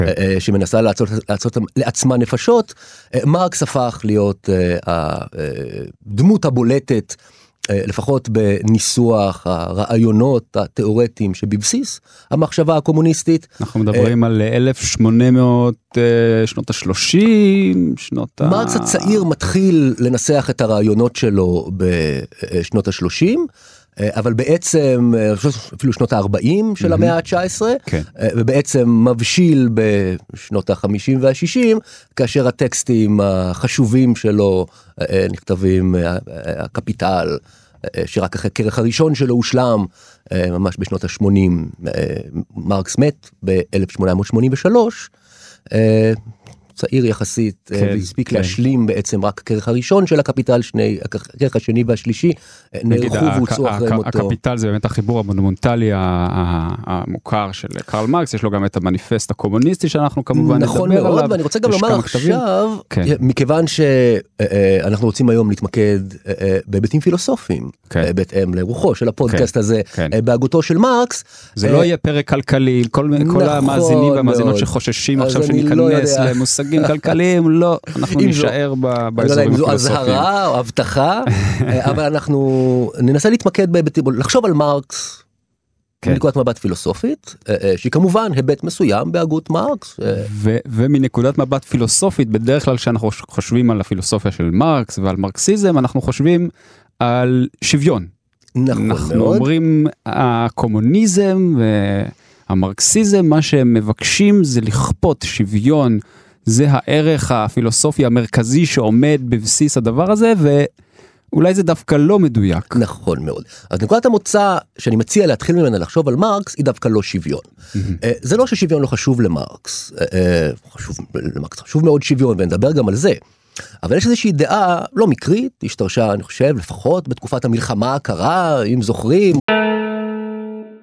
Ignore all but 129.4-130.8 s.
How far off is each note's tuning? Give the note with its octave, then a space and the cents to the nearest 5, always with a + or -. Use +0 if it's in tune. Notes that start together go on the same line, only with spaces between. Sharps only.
A3 -30 A#4 +0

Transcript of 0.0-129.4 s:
כן. אה, שמנסה לעצות, לעצות לעצמה נפשות מרקס הפך להיות הדמות הבולטת. אה, לפחות בניסוח הרעיונות התיאורטיים שבבסיס המחשבה הקומוניסטית. אנחנו מדברים על 1800 אה, שנות ה-30, שנות ה... מרקס הצעיר מתחיל לנסח את הרעיונות שלו בשנות ה-30. אה, אבל בעצם אפילו שנות ה-40 של המאה ה-19 כן. ובעצם מבשיל בשנות ה-50 וה-60 כאשר הטקסטים החשובים שלו נכתבים הקפיטל שרק אחרי הכרך הראשון שלו הושלם ממש בשנות ה-80 מרקס מת ב-1883. צעיר יחסית אה, כן, והספיק כן. להשלים בעצם רק הכרך הראשון של הקפיטל שני הכרך השני והשלישי אה, נערכו והוצאו אחרי מותו. הקפיטל זה באמת החיבור המונומנטלי המוכר של קרל מרקס יש לו גם את המניפסט הקומוניסטי שאנחנו כמובן נכון נדבר מאוד, עליו. ואני רוצה גם לומר עכשיו כן. מכיוון שאנחנו רוצים היום להתמקד בהיבטים פילוסופיים כן. בהתאם לרוחו של הפודקאסט כן. הזה כן. בהגותו של מרקס. זה לא יהיה פרק כלכלי כל, נכון כל המאזינים והמאזינות שחוששים עכשיו שניכנס לא למושגים כלכליים לא אנחנו נשאר באזורים הפילוסופיים. זו אזהרה או הבטחה אבל אנחנו ננסה להתמקד בהיבטים לחשוב על מרקס. כן. מנקודת מבט פילוסופית שהיא כמובן היבט מסוים בהגות מרקס. ו- ומנקודת מבט פילוסופית בדרך כלל כשאנחנו חושבים על הפילוסופיה של מרקס ועל מרקסיזם אנחנו חושבים על שוויון. נכון אנחנו מאוד. אומרים הקומוניזם והמרקסיזם מה שהם מבקשים זה לכפות שוויון זה הערך הפילוסופי המרכזי שעומד בבסיס הדבר הזה ואולי זה דווקא לא מדויק. נכון מאוד. אז נקודת המוצא שאני מציע להתחיל ממנה לחשוב על מרקס היא דווקא לא שוויון. Mm-hmm. זה לא ששוויון לא חשוב למרקס, אה, אה, חשוב, למרקס חשוב מאוד שוויון ונדבר גם על זה. אבל יש איזושהי דעה לא מקרית, השתרשה אני חושב לפחות בתקופת המלחמה הקרה, אם זוכרים